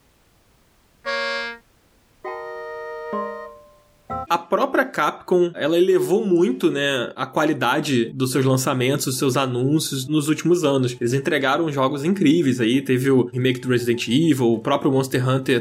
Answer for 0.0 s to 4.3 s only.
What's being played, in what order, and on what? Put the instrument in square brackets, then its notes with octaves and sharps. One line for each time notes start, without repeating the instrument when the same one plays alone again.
[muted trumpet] A#3 [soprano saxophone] C#5
[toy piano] F#4 G5 A5 [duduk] A#4 [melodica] D#5
[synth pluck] G#3 [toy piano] D5 C6
[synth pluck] E2 A#2 [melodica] C4 [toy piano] F5 E6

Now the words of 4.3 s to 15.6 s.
a própria Capcom, ela elevou muito, né, a qualidade dos seus lançamentos, dos seus anúncios nos últimos anos. Eles entregaram jogos incríveis aí, teve o remake do Resident Evil, o próprio Monster Hunter,